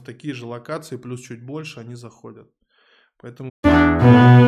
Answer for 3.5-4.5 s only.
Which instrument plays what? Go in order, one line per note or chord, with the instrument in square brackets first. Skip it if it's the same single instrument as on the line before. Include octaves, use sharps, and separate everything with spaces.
[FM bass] E2 [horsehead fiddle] D4
[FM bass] B2 [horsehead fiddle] B3
[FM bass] A2
B2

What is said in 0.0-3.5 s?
такие же локации, плюс чуть больше, они заходят. Поэтому